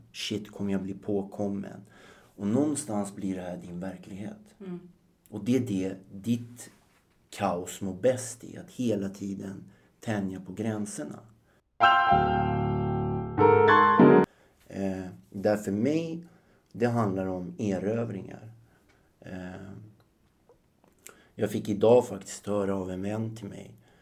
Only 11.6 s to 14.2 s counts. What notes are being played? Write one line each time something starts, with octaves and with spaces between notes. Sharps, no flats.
F5 G5 C6 E6 G6 F7
D1 F5 G5
G#2 A4 A#4
A5 C6 C#6 F#6 G#6 A6
D3 F#3 G#3 D#4 F#4 A#4